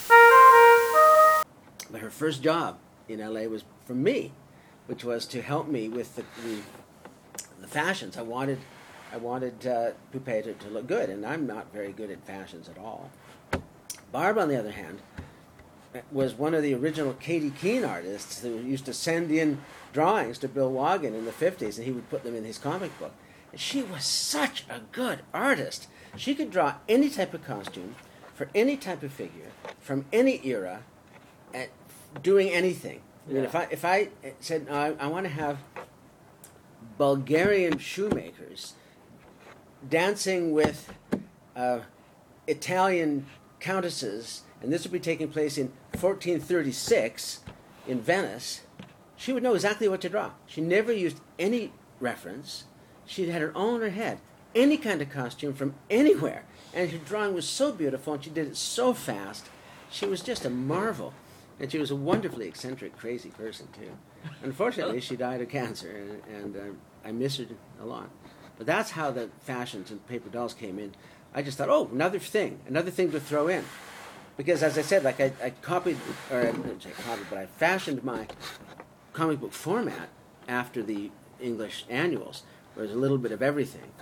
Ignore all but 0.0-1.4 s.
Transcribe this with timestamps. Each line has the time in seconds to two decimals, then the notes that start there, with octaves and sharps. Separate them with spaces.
0.11 A#4
0.31 C5
0.52 A#4
0.95 D#5
1.16 D#5